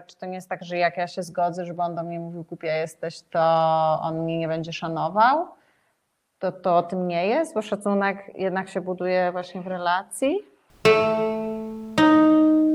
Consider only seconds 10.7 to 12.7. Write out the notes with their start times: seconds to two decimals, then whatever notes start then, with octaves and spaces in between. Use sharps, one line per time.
10.85 A3
11.98 D#4